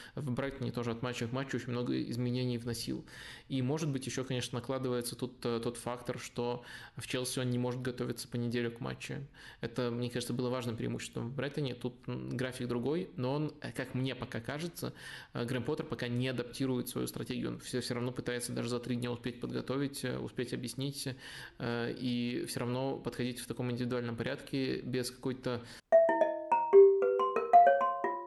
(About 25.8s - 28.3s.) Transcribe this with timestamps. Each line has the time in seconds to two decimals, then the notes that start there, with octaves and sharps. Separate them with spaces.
25.92 E5
26.09 E4
26.21 D#5
26.52 A#5
26.73 G4
27.02 B4
27.19 C6
27.36 A#4
27.53 F5
27.67 C#5
27.81 C6
28.04 F4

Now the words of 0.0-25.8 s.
в Брайтоне тоже от матча к матчу очень много изменений вносил. И, может быть, еще, конечно, накладывается тут тот фактор, что в Челси он не может готовиться по неделю к матчу. Это, мне кажется, было важным преимуществом в Брайтоне. Тут график другой, но он, как мне пока кажется, э, Грэм Поттер пока не адаптирует свою стратегию. Он все, все равно пытается даже за три дня успеть подготовить, э, успеть объяснить э, и все равно подходить в таком индивидуальном порядке без какой-то